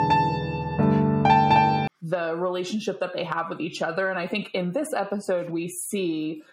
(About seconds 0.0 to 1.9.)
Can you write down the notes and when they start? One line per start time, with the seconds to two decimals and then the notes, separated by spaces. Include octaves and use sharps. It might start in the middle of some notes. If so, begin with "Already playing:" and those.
Already playing: E1 E2 D3 B3 A5
0.10 A5
0.78 G2 D3 A3
1.25 G5
1.30 A5
1.51 A5
1.56 G5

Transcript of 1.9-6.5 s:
the relationship that they have with each other. And i think in this episode we see